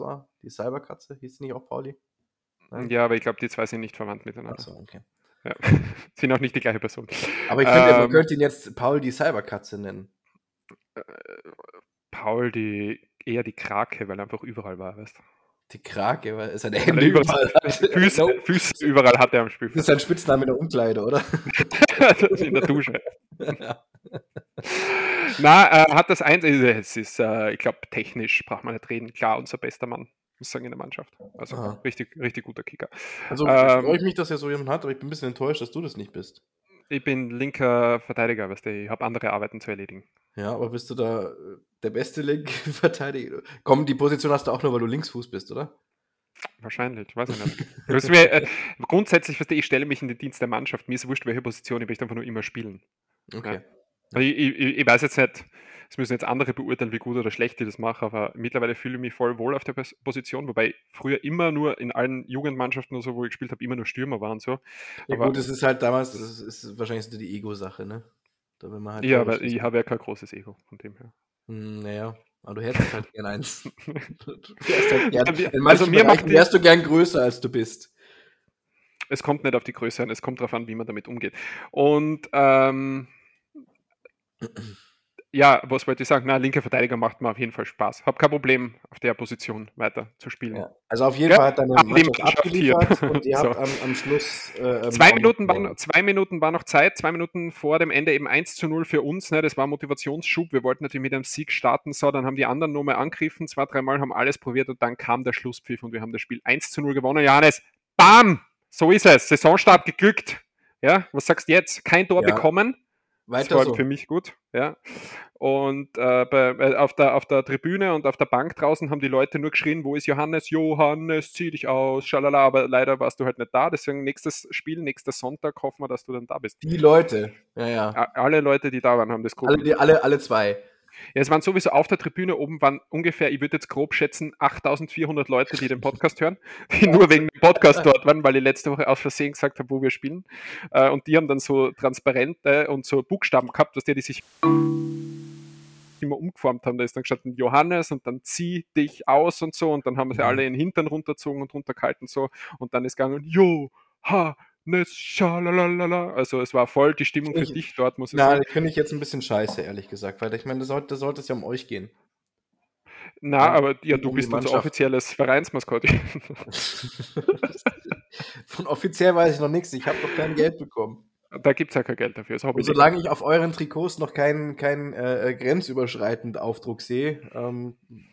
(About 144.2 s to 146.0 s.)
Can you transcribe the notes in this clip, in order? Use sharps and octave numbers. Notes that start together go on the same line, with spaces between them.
D3 A3 D4 E4